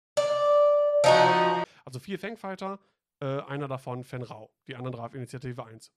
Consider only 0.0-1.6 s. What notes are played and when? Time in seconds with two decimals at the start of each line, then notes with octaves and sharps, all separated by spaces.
0.17 D5
1.04 F3 D#4 F#4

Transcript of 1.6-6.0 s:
Also vier Fangfighter, äh, einer davon Fenrau, die anderen drei auf Initiative 1.